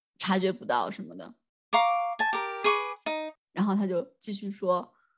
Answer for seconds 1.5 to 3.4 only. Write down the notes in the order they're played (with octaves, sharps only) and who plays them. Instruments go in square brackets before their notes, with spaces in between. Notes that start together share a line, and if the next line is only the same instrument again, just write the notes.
[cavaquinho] F5 A#5 C#6 D6
G#5 A5
G4 A#4
G#4 B4 C#6 D6
D#4